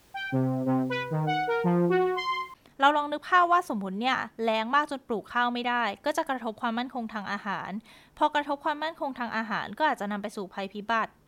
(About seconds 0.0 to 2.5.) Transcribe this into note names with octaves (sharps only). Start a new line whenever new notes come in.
G5
C3
C3
B4
D#3
F#5
A#4
F3
F#4
C6